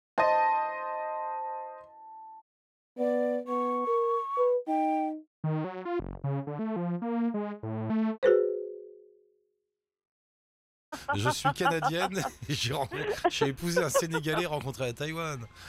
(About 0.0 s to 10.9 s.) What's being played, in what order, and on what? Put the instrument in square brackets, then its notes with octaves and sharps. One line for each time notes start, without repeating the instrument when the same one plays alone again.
[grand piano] C5 D#5 [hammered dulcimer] A5
[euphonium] B3 [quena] D5
[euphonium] B3 [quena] C#6
[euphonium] A#4
B4
[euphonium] D#4 [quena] G5
[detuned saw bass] D#3
F#3
F4
F#1
C#3
D3
A3
F3
A#3
G#3
A2
A3
[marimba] F#4 G#4 B4 C5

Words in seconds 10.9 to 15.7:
Je suis canadienne et j'ai épousé un Sénégalais rencontré à Taïwan.